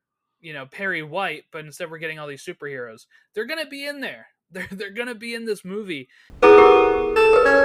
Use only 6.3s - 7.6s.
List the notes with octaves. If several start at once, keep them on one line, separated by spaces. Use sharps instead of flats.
B3 E4 G#4 B4
G4 A#4
A4
A#4 B4
C#4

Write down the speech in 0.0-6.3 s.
you know, Perry White?" But instead, we're getting all these superheroes. They're gonna be in there. They're they're gonna be in this movie.